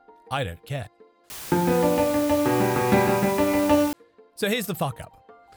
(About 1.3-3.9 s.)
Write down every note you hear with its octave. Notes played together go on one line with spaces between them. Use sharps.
F3
B3
D4
D4
D4
D4
B2
G3
B2
G3
G3
G3
D4
D4
D4